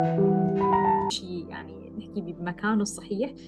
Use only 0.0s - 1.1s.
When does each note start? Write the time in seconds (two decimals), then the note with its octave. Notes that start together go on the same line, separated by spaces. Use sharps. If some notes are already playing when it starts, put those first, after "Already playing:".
Already playing: E3 F#5
0.18 G3
0.44 G3
0.61 B5
0.71 G3 A#5
0.85 A5